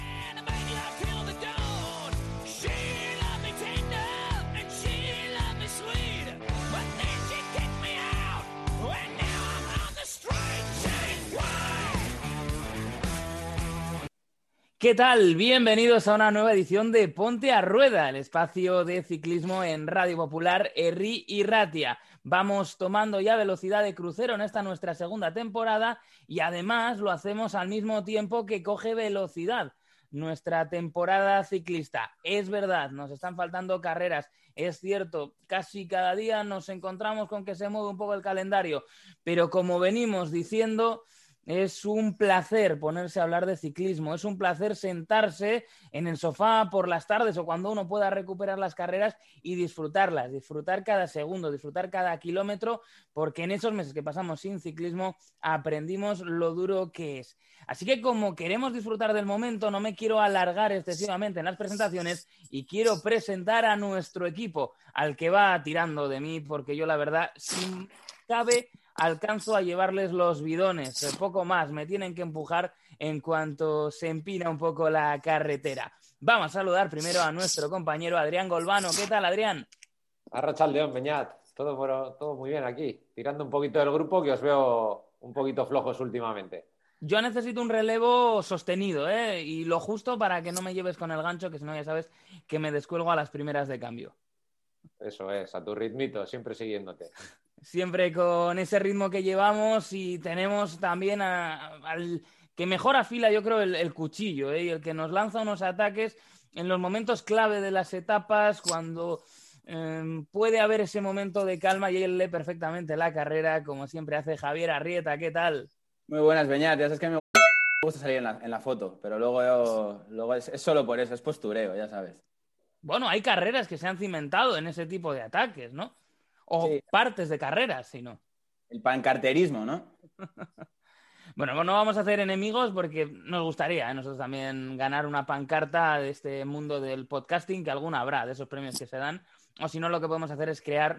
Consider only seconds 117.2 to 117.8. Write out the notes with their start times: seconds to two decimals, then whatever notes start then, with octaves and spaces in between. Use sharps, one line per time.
117.35 E5 F#6 C#7 E7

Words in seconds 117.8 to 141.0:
gusta salir en la, foto, pero luego, luego es, solo por eso, es postureo, ya sabes. Bueno, hay carreras que se han cimentado en ese tipo de ataques, ¿no? O partes de carreras, sino. El pancarterismo, ¿no? bueno, no vamos a hacer enemigos porque nos gustaría ¿eh? nosotros también ganar una pancarta de este mundo del podcasting, que alguna habrá de esos premios que se dan o si no, lo que podemos hacer es crear